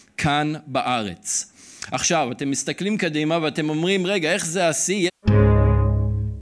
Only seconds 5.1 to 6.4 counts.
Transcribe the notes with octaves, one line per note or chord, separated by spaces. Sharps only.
C#2 G#2 C#3 G#3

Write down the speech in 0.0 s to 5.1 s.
כאן בארץ. עכשיו, אתם מסתכלים קדימה ואתם אומרים, רגע, איך זה השיא?